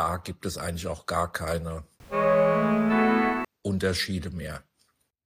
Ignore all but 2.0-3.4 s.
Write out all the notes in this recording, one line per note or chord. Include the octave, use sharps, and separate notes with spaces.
E3 G#3 C#5
A3
B3 E4 F#4 A4